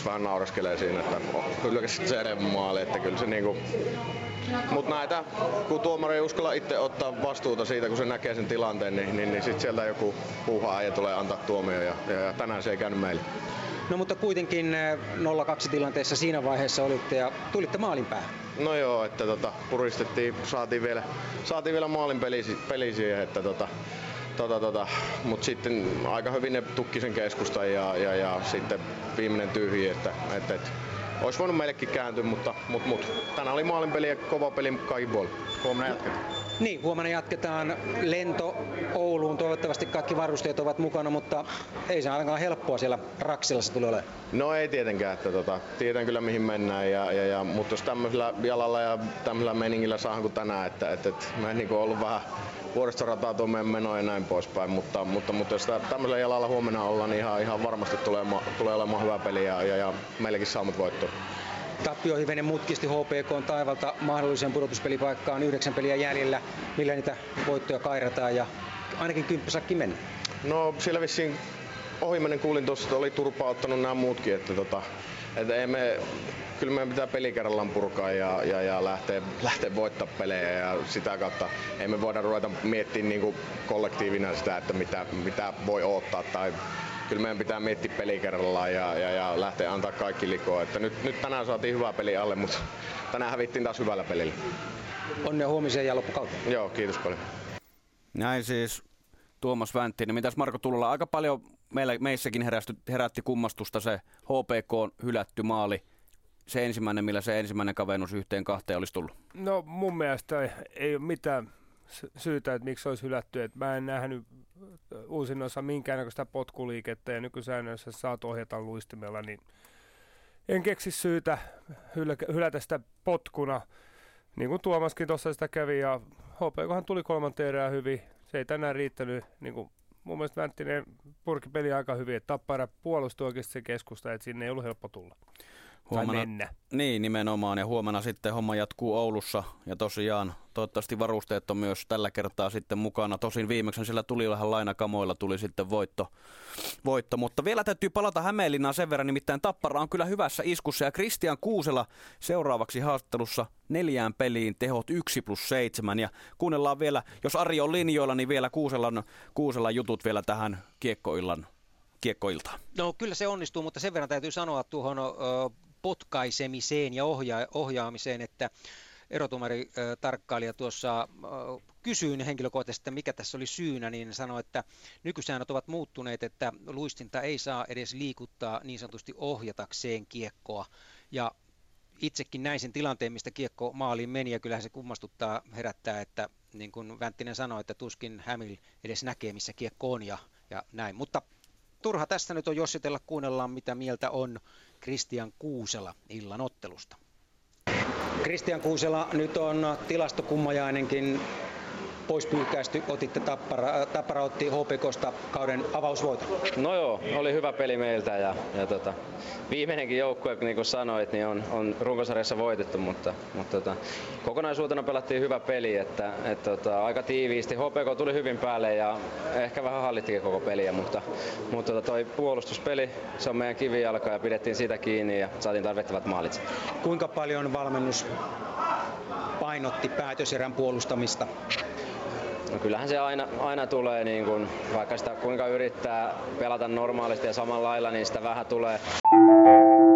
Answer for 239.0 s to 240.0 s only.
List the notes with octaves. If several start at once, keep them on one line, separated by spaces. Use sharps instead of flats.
A5
E4 G5
E5
C5 G5
G5
E4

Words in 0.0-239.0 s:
vähän nauraskelee siinä, että hylkäsit se enemmän maali, että kyllä se niinku, mutta näitä, kun tuomari ei uskalla itse ottaa vastuuta siitä, kun se näkee sen tilanteen, niin, niin, niin sitten sieltä joku puuhaa ja tulee antaa tuomio ja, ja, ja tänään se ei käynyt meille. No mutta kuitenkin 0-2 tilanteessa siinä vaiheessa olitte ja tulitte maalin päähän. No joo, että tota, puristettiin, saatiin vielä, saatiin vielä maalin peli, peli siihen, että tota, tota, tota, mutta sitten aika hyvin ne tukki sen keskustan ja, ja, ja sitten viimeinen tyhji, että, että, että olisi voinut meillekin kääntyä, mutta, mutta, mutta tänään oli maalinpeli ja kova peli kaikki puolella. Huomenna jatketaan. Niin, huomenna jatketaan lento Ouluun. Toivottavasti kaikki varusteet ovat mukana, mutta ei se ainakaan helppoa siellä Raksilassa tulee olemaan. No ei tietenkään, että tota, tiedän kyllä mihin mennään, ja, ja, ja, mutta jos tämmöisellä jalalla ja tämmöisellä meningillä saahan kuin tänään, että, että, että mä en niin ollut vähän vuoristorataa tuomeen menoa ja näin poispäin, mutta, mutta, mutta jos tämmöisellä jalalla huomenna ollaan, niin ihan, ihan varmasti tulee, tulee olemaan hyvä peli ja, ja, ja meillekin saamut voittoa. Tappio hivenen mutkisti HPK taivalta mahdolliseen pudotuspelipaikkaan yhdeksän peliä jäljellä. Millä niitä voittoja kairataan ja ainakin kymppisakki mennä? No siellä vissiin ohimennen kuulin tuossa, että oli turpaa ottanut nämä muutkin, että, tota, että ei me, kyllä meidän pitää peli kerrallaan purkaa ja, ja, ja lähteä, lähteä voittaa pelejä ja sitä kautta ei me voida ruveta miettimään niin kollektiivina sitä, että mitä, mitä voi odottaa tai kyllä meidän pitää miettiä peli kerrallaan ja, ja, ja lähteä antaa kaikki likoa. Että nyt, nyt tänään saatiin hyvä peli alle, mutta tänään hävittiin taas hyvällä pelillä. Onnea huomiseen ja loppukautta. Joo, kiitos paljon. Näin siis Tuomas Vänttinen. Mitäs Marko Tulola? Aika paljon meillä, meissäkin herästy, herätti kummastusta se HPK hylätty maali. Se ensimmäinen, millä se ensimmäinen kavennus yhteen kahteen olisi tullut. No mun mielestä ei, ei ole mitään syytä, että miksi olisi hylätty. Että mä en nähnyt uusinnoissa minkäännäköistä potkuliikettä ja nykysäännöissä saat ohjata luistimella, niin en keksi syytä hylätä sitä potkuna. Niin kuin Tuomaskin tuossa sitä kävi ja HPKhan tuli kolmanteen erään hyvin. Se ei tänään riittänyt. Niin kuin mun mielestä Vänttinen purki peli aika hyvin, että Tappara puolustui oikeasti se keskusta, että sinne ei ollut helppo tulla. Huomenna, tai mennä. Niin, nimenomaan. Ja huomenna sitten homma jatkuu Oulussa. Ja tosiaan toivottavasti varusteet on myös tällä kertaa sitten mukana. Tosin viimeksi siellä tuli vähän lainakamoilla, tuli sitten voitto. voitto. Mutta vielä täytyy palata Hämeenlinnaan sen verran, nimittäin Tappara on kyllä hyvässä iskussa. Ja Kristian Kuusela seuraavaksi haastattelussa neljään peliin, tehot 1 plus 7. Ja kuunnellaan vielä, jos Ari on linjoilla, niin vielä Kuuselan, Kuuselan jutut vielä tähän kiekkoillan kiekkoiltaan. No kyllä se onnistuu, mutta sen verran täytyy sanoa tuohon potkaisemiseen ja ohja- ohjaamiseen, että erotumari tarkkailija tuossa kysyin henkilökohtaisesti, että mikä tässä oli syynä, niin sanoi, että nykysäännöt ovat muuttuneet, että luistinta ei saa edes liikuttaa niin sanotusti ohjatakseen kiekkoa. Ja itsekin näin sen tilanteen, mistä kiekko maaliin meni, ja kyllähän se kummastuttaa herättää, että niin kuin Vänttinen sanoi, että tuskin Hämil edes näkee, missä kiekko on ja, ja näin. Mutta turha tässä nyt on jossitella, kuunnellaan mitä mieltä on Kristian Kuusela illan ottelusta. Kristian Kuusela, nyt on tilastokummajainenkin pois pyyhkäisty, otitte Tappara, Tappara otti HPKsta kauden avausvoiton. No joo, oli hyvä peli meiltä ja, ja tota, viimeinenkin joukkue, niin kuin sanoit, niin on, on runkosarjassa voitettu, mutta, mutta tota, kokonaisuutena pelattiin hyvä peli, että et, tota, aika tiiviisti. HPK tuli hyvin päälle ja ehkä vähän hallittikin koko peliä, mutta, mutta tota, toi puolustuspeli, se on meidän kivijalka ja pidettiin sitä kiinni ja saatiin tarvittavat maalit. Kuinka paljon valmennus painotti päätöserän puolustamista? No kyllähän se aina, aina tulee, niin kun, vaikka sitä kuinka yrittää pelata normaalisti ja samalla lailla, niin sitä vähän tulee